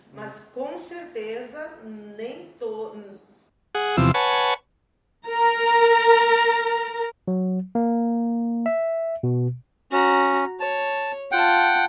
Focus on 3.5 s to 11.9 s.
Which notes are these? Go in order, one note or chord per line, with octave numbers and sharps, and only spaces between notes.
G#4 F#5
E2 C3 F3 E6
B4 C#5 F#5 G#5 A5
A#4 A#5
F#3
A#3
E5
B2
C#4 F#4 A#5
C#5 A5
F4 F#5 G5 A5